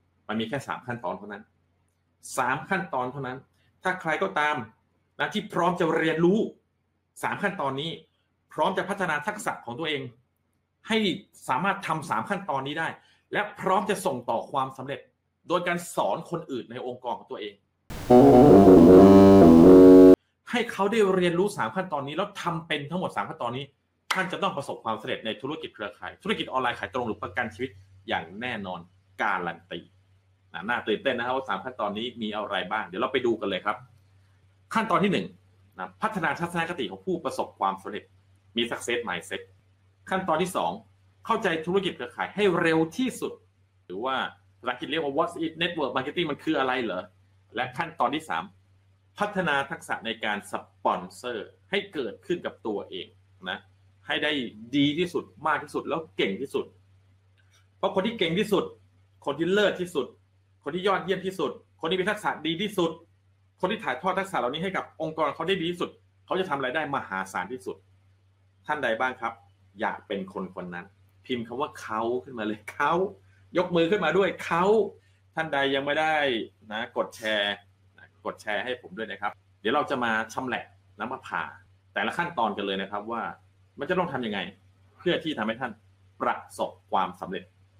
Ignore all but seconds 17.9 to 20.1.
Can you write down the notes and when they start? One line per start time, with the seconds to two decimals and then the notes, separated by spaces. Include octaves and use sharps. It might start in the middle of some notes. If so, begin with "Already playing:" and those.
18.10 B2
18.22 C#3
18.32 B2
18.43 D3
18.49 F#2
18.54 G2
18.65 F#2
18.76 E2
18.88 F#2
18.98 G2
19.42 E2
19.64 F#2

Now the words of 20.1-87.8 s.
ให้เขาได้เรียนรู้สามขั้นตอนนี้แล้วทำเป็นทั้งหมดสามขั้นตอนนี้ท่านจะต้องประสบความสำเร็จในธุรกิจเครือข่าย ธุรกิจออนไลน์ขายตรงหรือประกันชีวิตอย่างแน่นอนการันตีนะน่าตื่นเต้นนะครับว่าสามขั้นตอนนี้มีอะไรบ้าง เดี๋ยวเราไปดูกันเลยครับขั้นตอนที่หนึ่งนะพัฒนาทัศนคติของผู้ประสบความสำเร็จ มี success mindset ขั้นตอนที่สองเข้าใจธุรกิจเครือข่ายให้เร็วที่สุดหรือว่า ภาษาอังกฤษเรียกว่า what's it network marketing มันคืออะไรเหรอ และขั้นตอนที่สามพัฒนาทักษะในการสปอนเซอร์ให้เกิดขึ้นกับตัวเองนะให้ได้ดีที่สุดมากที่สุดแล้วเก่งที่สุดเพราะคนที่เก่งที่สุดคนที่เลิศที่สุดคนที่ยอดเยี่ยมที่สุด คนที่มีทักษะดีที่สุดคนที่ถ่ายทอดทักษะเหล่านี้ให้กับองค์กรเขาได้ดีที่สุดเขาจะทำรายได้มหาศาลที่สุดท่านใดบ้างครับอยากเป็นคนคนนั้นพิมพ์คำว่าเขาขึ้นมาเลยเขายกมือขึ้นมาด้วยเขาท่านใดยังไม่ได้นะ กดแชร์ดแชร์ให้ผมด้วยนะครับ เดี๋ยวเราจะมาชำแหละแล้วมาผ่าแต่ละขั้นตอนกันเลยนะครับว่ามันจะต้องทํำยังไงเพื่อที่ทำให้ท่านประสบความสำเร็จ